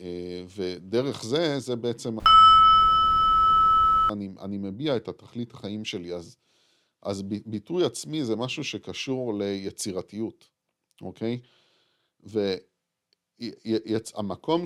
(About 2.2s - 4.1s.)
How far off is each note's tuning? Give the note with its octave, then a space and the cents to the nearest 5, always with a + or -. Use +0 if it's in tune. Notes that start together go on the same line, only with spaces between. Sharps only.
E6 -20